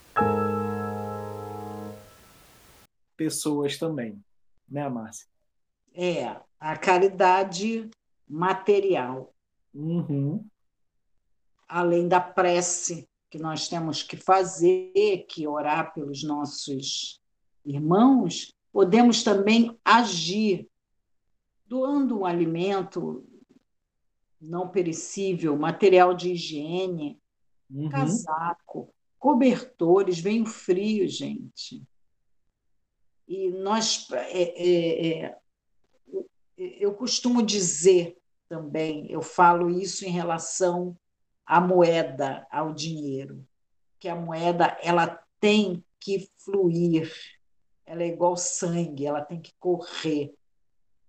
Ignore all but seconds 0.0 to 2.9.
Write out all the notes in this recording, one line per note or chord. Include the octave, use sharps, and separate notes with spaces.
G#2 A4 A#4 G#5 E6 G#6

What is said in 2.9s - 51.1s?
pessoas também, né, Márcia? É, a caridade material. Uhum. Além da prece que nós temos que fazer, que orar pelos nossos irmãos, podemos também agir, doando um alimento não perecível, material de higiene, uhum. casaco, cobertores, vem o frio, gente. E nós. É, é, é, eu costumo dizer também, eu falo isso em relação à moeda, ao dinheiro, que a moeda ela tem que fluir, ela é igual sangue, ela tem que correr,